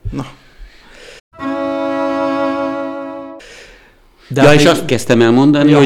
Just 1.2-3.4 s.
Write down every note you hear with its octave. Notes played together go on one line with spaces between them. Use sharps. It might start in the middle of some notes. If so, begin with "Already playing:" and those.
C#4 E4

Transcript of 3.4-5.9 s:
de ja, és azt kezdtem el mondani, hogy...